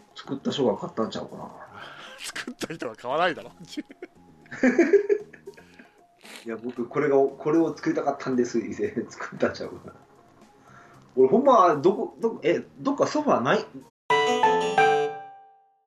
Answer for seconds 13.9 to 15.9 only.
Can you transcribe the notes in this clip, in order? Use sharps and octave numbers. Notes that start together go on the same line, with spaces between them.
D3 B5
B3
F2 A5
G3
D3 G5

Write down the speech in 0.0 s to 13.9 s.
作った人が買ったんちゃうかな。作った人は買わないだろいや、僕、これが、これを作りたかったんです、以前作ったんちゃうかな。俺、ほんま、どこ、どこ、え、どっかソファーない、